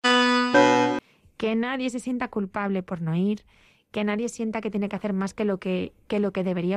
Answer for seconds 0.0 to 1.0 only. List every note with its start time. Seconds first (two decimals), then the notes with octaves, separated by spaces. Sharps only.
0.04 B3
0.54 B2 D4 C#5 G6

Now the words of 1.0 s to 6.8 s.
Que nadie se sienta culpable por no ir, que nadie sienta que tiene que hacer más que lo que, que lo que debería